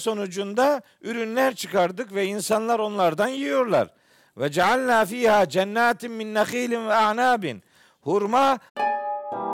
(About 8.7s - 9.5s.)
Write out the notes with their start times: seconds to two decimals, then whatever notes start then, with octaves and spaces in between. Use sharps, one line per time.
8.76 G#4 D5 G#5
9.32 E3 G3 A#3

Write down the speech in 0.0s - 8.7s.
sonucunda ürünler çıkardık ve insanlar onlardan yiyorlar. Ve cealna fiha cennetin min nakhilin ve a'nabin. Hurma